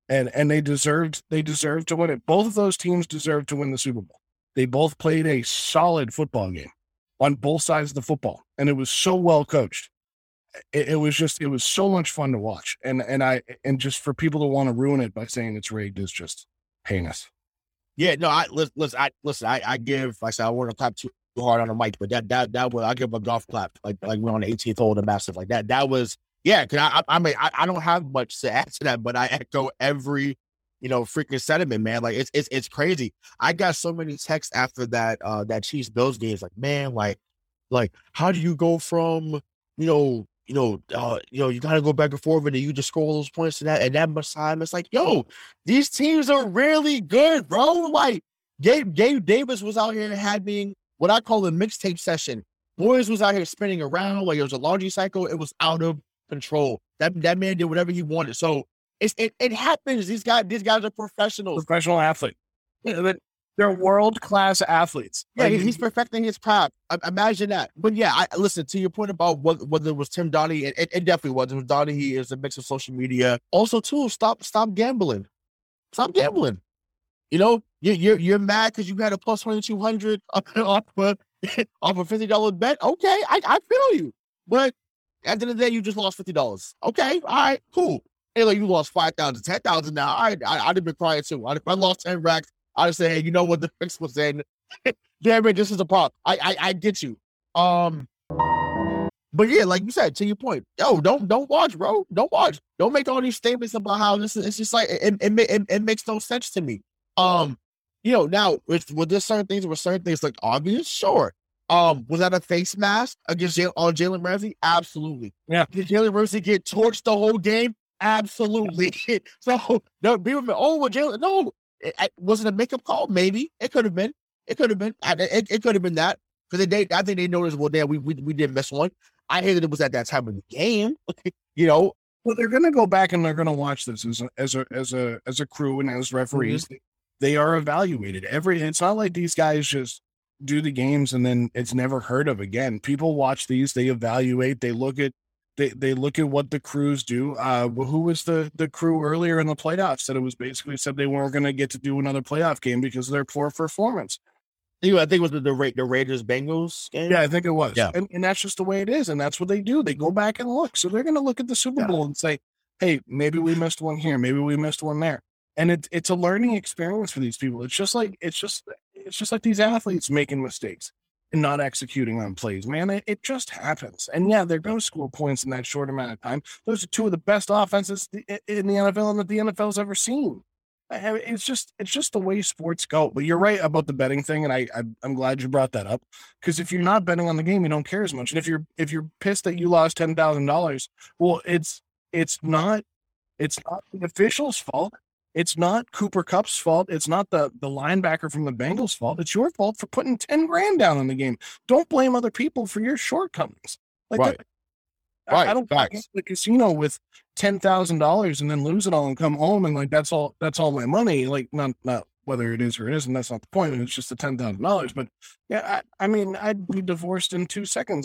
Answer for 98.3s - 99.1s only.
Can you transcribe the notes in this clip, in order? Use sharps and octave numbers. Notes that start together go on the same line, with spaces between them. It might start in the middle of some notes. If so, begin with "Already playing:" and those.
Already playing: E2 D3
A#5
G2 E3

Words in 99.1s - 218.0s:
but yeah, like you said, to your point, yo, don't don't watch, bro. Don't watch. Don't make all these statements about how this is. It's just like it it, it, it makes no sense to me. Um, you know, now with with this certain things, with certain things like obvious, sure. Um, was that a face mask against J- on Jalen Ramsey? Absolutely. Yeah. Did Jalen Ramsey get torched the whole game? Absolutely. so no, me. oh, well, Jalen, no, it, it, was it a makeup call? Maybe it could have been. It could have been. It, it could have been that because they, I think they noticed. Well, damn, we we we did miss one. I hated it was at that time of the game. you know. Well, they're going to go back and they're going to watch this as a as a as a as a crew and as referees. Mm-hmm. They are evaluated every. It's not like these guys just do the games and then it's never heard of again. People watch these, they evaluate, they look at they, they look at what the crews do. Uh, who was the the crew earlier in the playoffs that it was basically said they weren't going to get to do another playoff game because of their poor performance. I think it was the the, the Raiders Bengals game. Yeah, I think it was. Yeah, and, and that's just the way it is, and that's what they do. They go back and look. So they're going to look at the Super Bowl and say, "Hey, maybe we missed one here. Maybe we missed one there." And it's it's a learning experience for these people. It's just like it's just it's just like these athletes making mistakes and not executing on plays, man. It, it just happens. And yeah, they're going to score points in that short amount of time. Those are two of the best offenses in the NFL and that the NFL's ever seen. It's just it's just the way sports go. But you're right about the betting thing, and I, I am glad you brought that up because if you're not betting on the game, you don't care as much. And if you're if you're pissed that you lost ten thousand dollars, well, it's it's not it's not the official's fault. It's not Cooper Kupp's fault. It's not the the linebacker from the Bengals' fault. It's your fault for putting ten grand down on the game. Don't blame other people for your shortcomings. Like right. That, right. I, I don't Facts. the casino with ten thousand dollars and then lose it all and come home and like that's all that's all my money. Like not not whether it is or it isn't. That's not the point. It's just the ten thousand dollars. But yeah, I, I mean, I'd be divorced in two seconds.